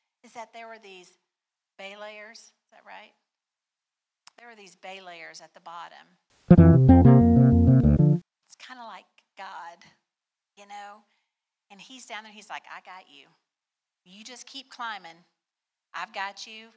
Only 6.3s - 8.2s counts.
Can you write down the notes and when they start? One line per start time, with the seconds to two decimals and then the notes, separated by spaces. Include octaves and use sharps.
6.50 F3
6.57 F2 E3
6.73 C3
6.88 F2 C4
7.04 C3 A#3
7.20 F2
7.36 C3
7.52 F2
7.67 C3
7.83 D2
7.99 D3 F3